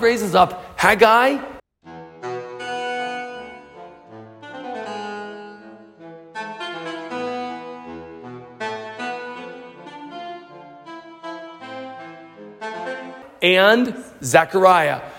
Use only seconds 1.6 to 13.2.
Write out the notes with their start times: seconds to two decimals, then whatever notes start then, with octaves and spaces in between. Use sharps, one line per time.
1.85 E2
2.23 B2
2.60 E2 B3
2.97 D3 F3
3.36 D2
3.73 D3 F3
4.10 A2
4.42 D4
4.48 F3
4.53 C4
4.63 B3
4.74 A3
4.86 A2 G#3
5.23 E3
5.60 A2
5.98 E3
6.36 G#2 A3
6.60 F4
6.74 E3
6.86 E4
7.10 A2 B3
7.48 E3
7.86 E2
8.23 B2
8.61 A2 A3
8.98 E3 B3
9.36 F2 B3
9.74 D3 F3
9.86 D4
10.11 D2 F4
10.49 D3 F3
10.86 A2 E4
11.24 F3 E4
11.61 A2 C4
11.98 E3
12.36 G#2
12.62 A3
12.74 F3
12.86 C4